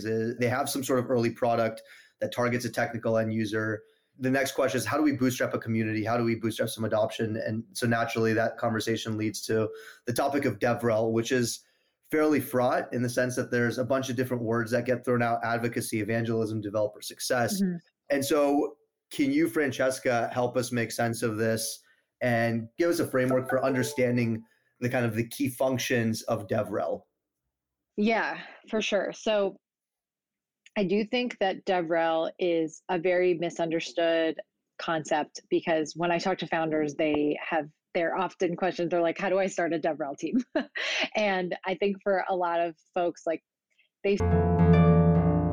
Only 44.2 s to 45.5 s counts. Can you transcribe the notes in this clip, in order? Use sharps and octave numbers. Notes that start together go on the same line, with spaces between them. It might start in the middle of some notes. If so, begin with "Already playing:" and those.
Already playing: F2 A#3
E3
F2
D5
A#3
A#1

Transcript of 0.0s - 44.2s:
is they have some sort of early product that targets a technical end user. The next question is how do we bootstrap a community? How do we bootstrap some adoption? And so naturally that conversation leads to the topic of DevRel, which is fairly fraught in the sense that there's a bunch of different words that get thrown out advocacy, evangelism, developer success. Mm-hmm. And so, can you, Francesca, help us make sense of this and give us a framework for understanding the kind of the key functions of DevRel? Yeah, for sure. So, I do think that DevRel is a very misunderstood concept because when I talk to founders, they have they're often questions are like, how do I start a DevRel team? and I think for a lot of folks, like they've